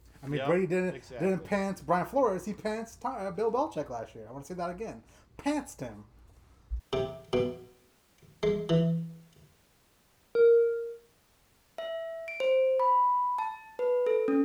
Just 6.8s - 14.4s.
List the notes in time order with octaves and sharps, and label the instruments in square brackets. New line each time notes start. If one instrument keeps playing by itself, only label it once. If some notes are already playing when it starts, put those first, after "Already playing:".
[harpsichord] C3
B2
G#3
E3
[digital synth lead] A#4
[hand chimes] E5
D7
C5
B5
A5
B4
A4
C#4